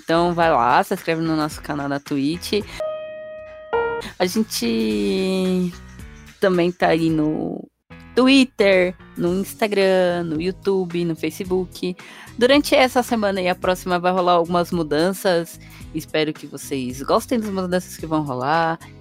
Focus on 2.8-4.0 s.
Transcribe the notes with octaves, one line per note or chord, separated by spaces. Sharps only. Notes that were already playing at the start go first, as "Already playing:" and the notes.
Already playing: D#5
A#4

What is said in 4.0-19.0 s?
A gente também tá aí no Twitter, no Instagram, no YouTube, no Facebook. Durante essa semana e a próxima vai rolar algumas mudanças. Espero que vocês gostem das mudanças que vão rolar.